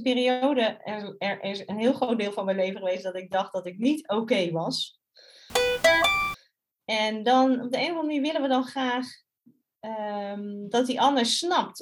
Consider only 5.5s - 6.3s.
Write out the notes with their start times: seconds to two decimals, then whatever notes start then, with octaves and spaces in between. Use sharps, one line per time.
5.55 B4
5.84 E4
6.04 D6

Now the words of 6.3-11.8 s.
En dan op de een of andere manier willen we dan graag um, dat die ander snapt,